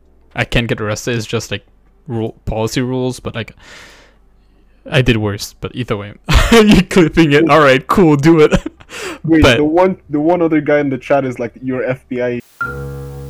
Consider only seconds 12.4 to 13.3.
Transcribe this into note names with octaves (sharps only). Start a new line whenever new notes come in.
C#2 F6